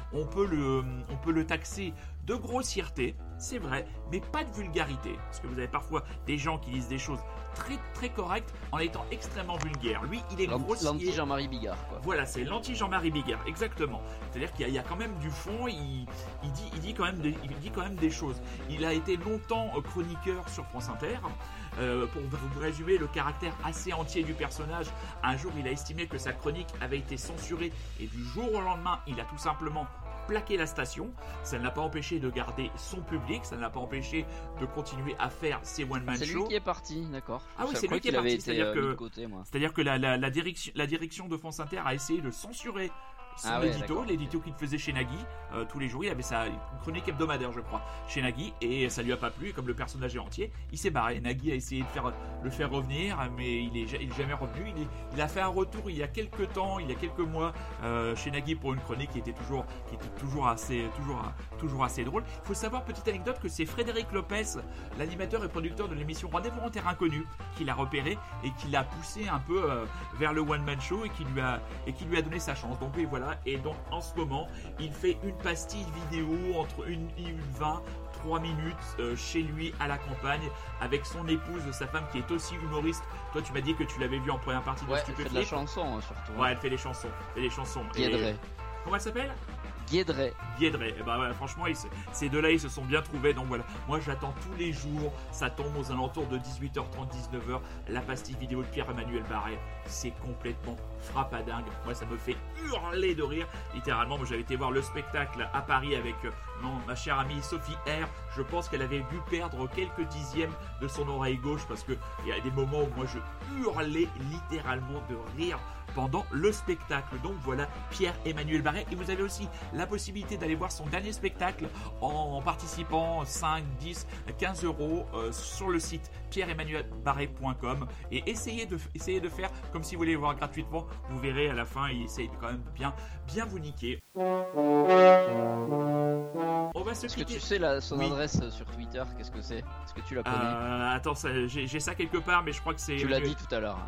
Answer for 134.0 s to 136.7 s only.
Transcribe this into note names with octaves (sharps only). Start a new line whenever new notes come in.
F#3
D3
F#3
A#2
D3
E3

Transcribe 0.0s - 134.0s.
on peut le taxer de grossièreté, c'est vrai, mais pas de vulgarité. Parce que vous avez parfois des gens qui disent des choses très très correctes en étant extrêmement vulgaires. Lui, il est grossier. L'anti Jean-Marie Bigard, quoi. Voilà, c'est l'anti Jean-Marie Bigard, exactement. C'est-à-dire qu'il y, a- il y a quand même du fond, il, il dit, il, dit quand même des, il dit quand même des choses. Il a été longtemps euh, chroniqueur sur France Inter. Euh, pour vous résumer le caractère assez entier du personnage, un jour il a estimé que sa chronique avait été censurée et du jour au lendemain il a tout simplement plaqué la station. Ça ne l'a pas empêché de garder son public, ça ne l'a pas empêché de continuer à faire ses one-man C'est lui shows. qui est parti, d'accord. Ah oui, c'est lui qui est parti, été c'est-à-dire euh, que-. C'est-à-dire que la, la, la direction, la direction de France Inter a essayé de censurer son Ah ouais, édito, l'édito qu'il faisait chez Nagui. Euh, tous les jours, il avait sa chronique hebdomadaire, je crois, chez Nagui, et ça lui a pas plu. Et comme le personnage est entier, il s'est barré. Nagui a essayé de faire le faire revenir, mais il est, il est jamais revenu. Il, est- il a fait un retour il y a quelques temps, il y a quelques mois, euh, chez Nagui pour une chronique qui était toujours, qui était toujours assez, toujours, toujours assez drôle. Il faut savoir, petite anecdote, que c'est Frédéric Lopez, l'animateur et producteur de l'émission Rendez-vous en terre inconnue, qui l'a repéré et qui l'a poussé un peu euh, vers le one man show et qui lui a et qui lui a donné sa chance. Donc oui, voilà. Et donc en ce moment, il fait une pastille vidéo entre une et une 20 3 minutes euh, chez lui à la campagne avec son épouse, sa femme qui est aussi humoriste. Toi, tu m'as dit que tu l'avais vu en première partie Ouais, de elle fait de la chanson, hein, surtout. Ouais, elle fait les chansons, fait les chansons. Et-. Comment elle s'appelle? Guédret. Guédret. Et bah ouais, franchement, ces deux-là, ils se sont bien trouvés. Donc voilà, moi j'attends tous les jours. Ça tombe aux alentours de 18h30, 19h. La pastille vidéo de Pierre-Emmanuel Barret, c'est complètement frappadingue. Moi, ça me fait hurler de rire. Littéralement, moi j'avais été voir le spectacle à Paris avec euh, ma chère amie Sophie R. Je pense qu'elle avait dû perdre quelques dixièmes de son oreille gauche parce que il y a des moments où moi je hurlais littéralement de rire pendant le spectacle. Donc voilà, Pierre-Emmanuel Barret. Et vous avez aussi la possibilité d'aller voir son dernier spectacle en participant 5, 10, 15 euros euh, sur le site pierre-emmanuelbarret.com et essayez de, essayez de faire comme si vous voulez le voir gratuitement. Vous verrez à la fin, il essaye quand même de bien, bien vous niquer.